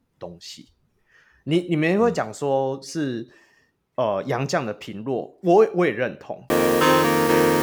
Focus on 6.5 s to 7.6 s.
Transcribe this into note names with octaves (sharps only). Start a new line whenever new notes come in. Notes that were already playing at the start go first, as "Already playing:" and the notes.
Already playing: F2 D#3 A#3
F2 D#3 C4
A#3
F2 D#3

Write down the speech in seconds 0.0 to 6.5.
东西。你你们会讲说是呃杨将的平弱，我我也认同。